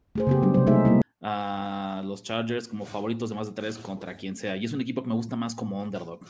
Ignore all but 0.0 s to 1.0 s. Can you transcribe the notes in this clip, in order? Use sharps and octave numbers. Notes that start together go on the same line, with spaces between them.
A3 G#4 C5
C#3 B3 G4
F#3 G3 B3 D4
C3 C5
G#3 A3 D#4 G#4 C5 E5
G3 A#3 E4